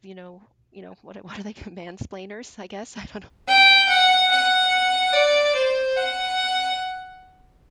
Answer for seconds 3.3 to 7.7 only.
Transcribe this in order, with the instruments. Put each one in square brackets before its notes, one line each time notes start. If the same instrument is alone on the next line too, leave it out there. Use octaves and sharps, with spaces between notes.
[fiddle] G5
F#5
F#5
D5
C5
F#5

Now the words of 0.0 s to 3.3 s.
you know you know what what are they mansplainers I guess I don't know